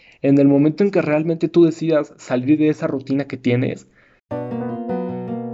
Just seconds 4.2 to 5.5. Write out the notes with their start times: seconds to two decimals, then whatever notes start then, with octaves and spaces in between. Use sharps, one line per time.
4.31 B2 D4 D5
4.51 A#3
4.59 B3 B4
4.69 F4
4.88 F#3 B3 B4
5.09 B2
5.28 A#3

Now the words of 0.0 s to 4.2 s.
En el momento en que realmente tú decidas salir de esa rutina que tienes,